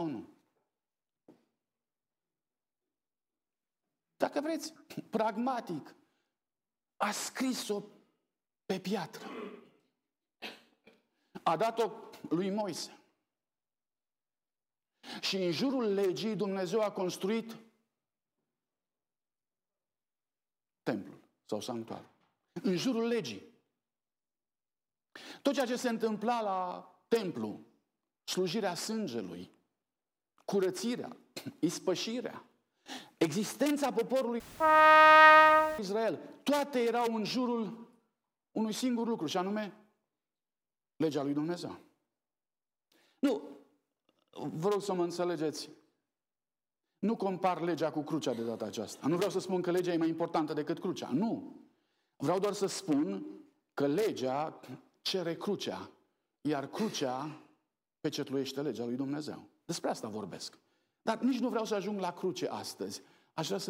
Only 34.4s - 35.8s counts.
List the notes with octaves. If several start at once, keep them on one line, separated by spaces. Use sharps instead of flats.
D#4